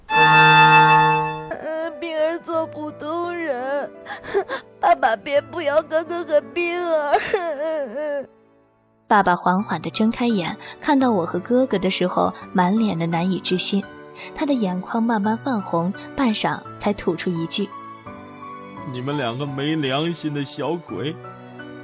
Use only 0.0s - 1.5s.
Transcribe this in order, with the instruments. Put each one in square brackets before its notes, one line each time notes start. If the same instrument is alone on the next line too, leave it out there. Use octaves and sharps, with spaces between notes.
[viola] D#3 A5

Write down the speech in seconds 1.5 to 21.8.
冰儿做普通人。爸爸别不要哥哥和冰儿。爸爸缓缓地睁开眼，看到我和哥哥的时候，满脸的难以置信，他的眼眶慢慢泛红，半晌才吐出一句：“你们两个没良心的小鬼！